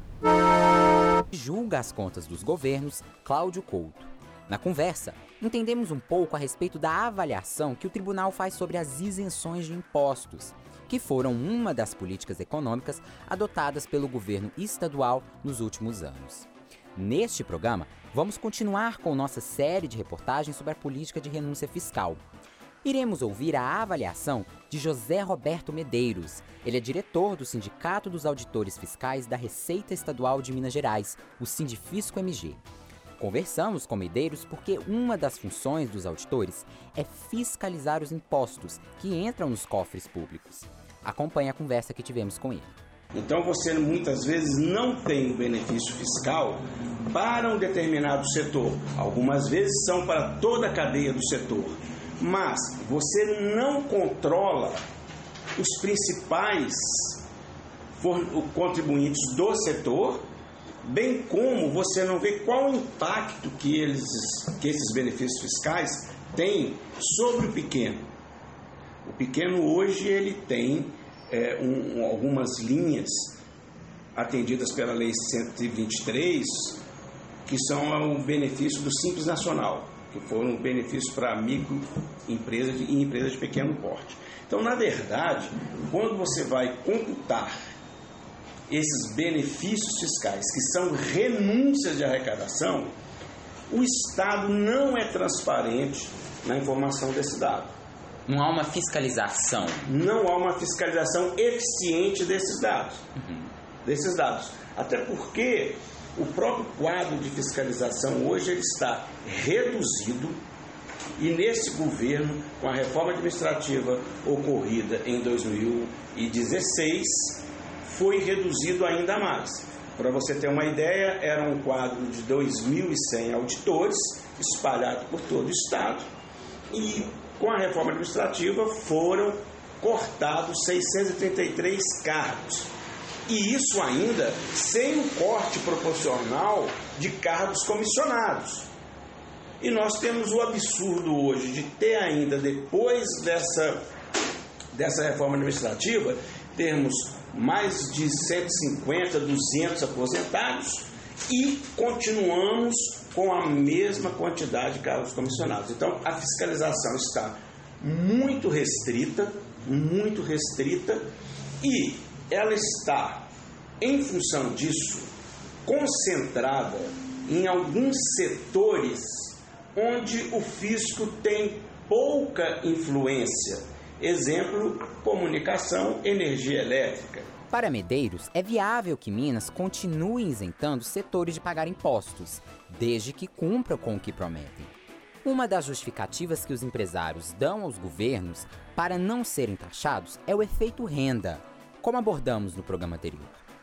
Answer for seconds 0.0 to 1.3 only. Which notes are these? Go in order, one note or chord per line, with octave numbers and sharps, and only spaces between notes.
F3 D#4 A4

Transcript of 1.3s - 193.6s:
julga as contas dos governos, Cláudio Couto. Na conversa, entendemos um pouco a respeito da avaliação que o tribunal faz sobre as isenções de impostos, que foram uma das políticas econômicas adotadas pelo governo estadual nos últimos anos. Neste programa, vamos continuar com nossa série de reportagens sobre a política de renúncia fiscal. Iremos ouvir a avaliação de José Roberto Medeiros. Ele é diretor do Sindicato dos Auditores Fiscais da Receita Estadual de Minas Gerais, o Sindifisco MG. Conversamos com Medeiros porque uma das funções dos auditores é fiscalizar os impostos que entram nos cofres públicos. Acompanhe a conversa que tivemos com ele. Então você muitas vezes não tem o benefício fiscal para um determinado setor. Algumas vezes são para toda a cadeia do setor. Mas você não controla os principais contribuintes do setor, bem como você não vê qual o impacto que, eles, que esses benefícios fiscais têm sobre o pequeno. O pequeno hoje ele tem é, um, algumas linhas atendidas pela Lei 123, que são o benefício do Simples Nacional, que foram benefícios para microempresas e empresas de pequeno porte. Então, na verdade, quando você vai computar esses benefícios fiscais, que são renúncias de arrecadação, o Estado não é transparente na informação desse dado. Não há uma fiscalização. Não há uma fiscalização eficiente desses dados. Uhum. Desses dados. Até porque o próprio quadro de fiscalização hoje ele está reduzido e nesse governo, com a reforma administrativa ocorrida em 2016, foi reduzido ainda mais. Para você ter uma ideia, era um quadro de 2.100 auditores espalhado por todo o estado e com a reforma administrativa foram cortados 633 cargos. E isso ainda sem o corte proporcional de cargos comissionados. E nós temos o absurdo hoje de ter ainda, depois dessa, dessa reforma administrativa, termos mais de 150, 200 aposentados e continuamos com a mesma quantidade de cargos comissionados. Então, a fiscalização está muito restrita, muito restrita, e ela está, em função disso, concentrada em alguns setores onde o fisco tem pouca influência. Exemplo, comunicação, energia elétrica. Para Medeiros, é viável que Minas continue isentando setores de pagar impostos, desde que cumpra com o que prometem. Uma das justificativas que os empresários dão aos governos para não serem taxados é o efeito renda, como abordamos no programa anterior.